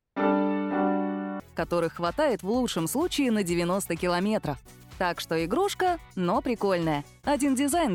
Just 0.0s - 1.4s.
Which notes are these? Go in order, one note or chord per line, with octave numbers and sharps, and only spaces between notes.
G3 D4 A4
G3 D4 F#4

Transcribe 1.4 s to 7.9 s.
которых хватает в лучшем случае на 90 километров. Так что игрушка, но прикольная. Один дизайн